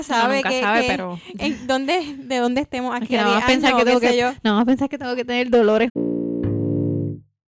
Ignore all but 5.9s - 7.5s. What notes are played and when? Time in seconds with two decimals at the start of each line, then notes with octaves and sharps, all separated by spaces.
5.96 A#1
6.43 G#2 D3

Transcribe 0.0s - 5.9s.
sabe, que, pero en dónde, de dónde estemos aquí. no a pensar que tengo que, no a pensar que tengo que tener dolores